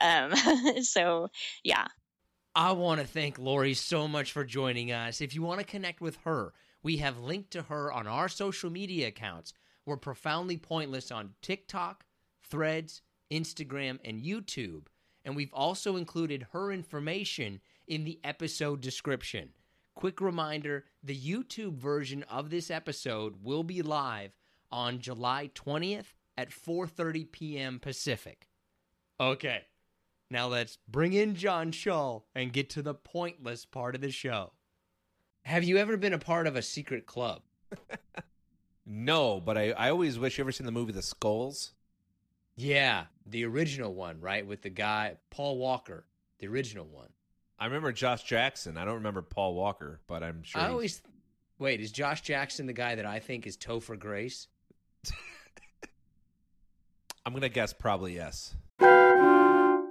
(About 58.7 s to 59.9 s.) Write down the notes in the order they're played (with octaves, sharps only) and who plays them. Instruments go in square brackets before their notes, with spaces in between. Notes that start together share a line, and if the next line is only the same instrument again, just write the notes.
[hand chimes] F#4 G5 G6 [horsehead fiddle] B4 F5
[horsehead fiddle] D4 F4